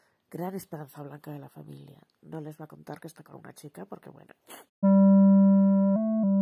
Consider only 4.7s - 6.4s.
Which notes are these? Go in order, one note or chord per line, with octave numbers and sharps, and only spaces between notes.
G3
A3
G3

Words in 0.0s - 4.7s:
gran esperanza blanca de la familia. No les va a contar que está con una chica porque, bueno,